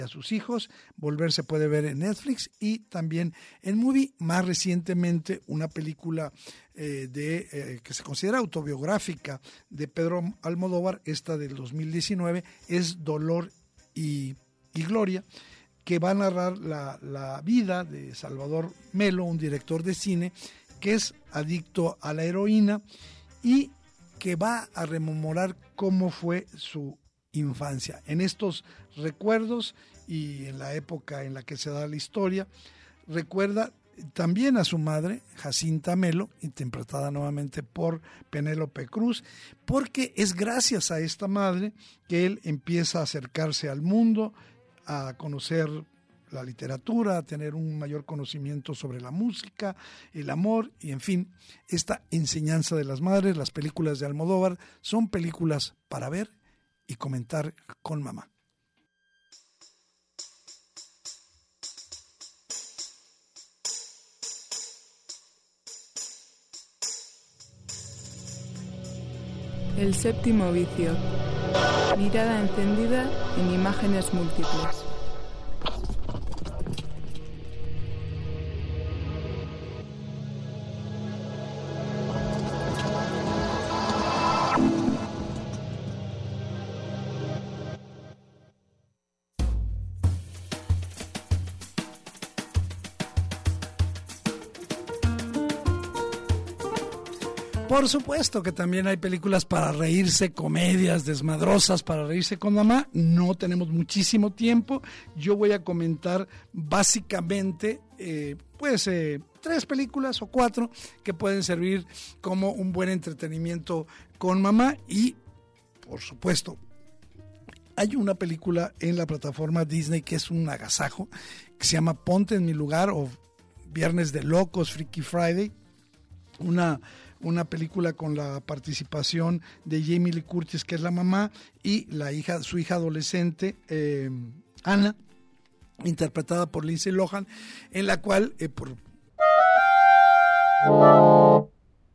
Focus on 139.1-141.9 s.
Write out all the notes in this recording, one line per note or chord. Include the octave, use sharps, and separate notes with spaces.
D#5 F5
E5 F#5
F5 G5
D3 F3 G#3
D5 E5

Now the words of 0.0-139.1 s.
a sus hijos. Volver se puede ver en Netflix y también en Movie. Más recientemente, una película eh, de, eh, que se considera autobiográfica de Pedro Almodóvar, esta del 2019, es Dolor y, Gloria, que va a narrar la, la vida de Salvador Melo, un director de cine que es adicto a la heroína y que va a rememorar cómo fue su infancia. En estos recuerdos y en la época en la que se da la historia, recuerda también a su madre, Jacinta Melo, interpretada nuevamente por Penélope Cruz, porque es gracias a esta madre que él empieza a acercarse al mundo, a conocer la literatura, tener un mayor conocimiento sobre la música, el amor y en fin, esta enseñanza de las madres, las películas de Almodóvar son películas para ver y comentar con mamá. El séptimo vicio. Mirada encendida en imágenes múltiples. Por supuesto que también hay películas para reírse, comedias desmadrosas para reírse con mamá. No tenemos muchísimo tiempo. Yo voy a comentar básicamente, eh, pues, eh, tres películas o cuatro que pueden servir como un buen entretenimiento con mamá y, por supuesto, hay una película en la plataforma Disney que es un agasajo, que se llama Ponte en mi lugar o Viernes de Locos, Freaky Friday. Una una película con la participación de Jamie Lee Curtis, que es la mamá, y la hija, su hija adolescente, eh, Ana, interpretada por Lindsay Lohan, en la cual eh, por